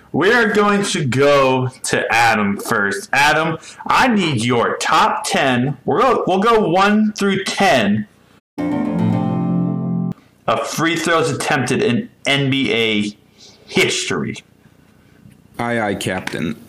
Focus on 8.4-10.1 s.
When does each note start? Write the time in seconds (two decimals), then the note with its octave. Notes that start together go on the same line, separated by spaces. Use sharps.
8.58 F2 D4
8.71 E2 A3
8.85 F2
8.95 A2 F3
9.12 C3 D4
9.31 F3
9.49 F3
9.67 A3
9.85 F3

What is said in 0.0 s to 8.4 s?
We are going to go to Adam first. Adam, I need your top 10. We're go, we'll go 1 through 10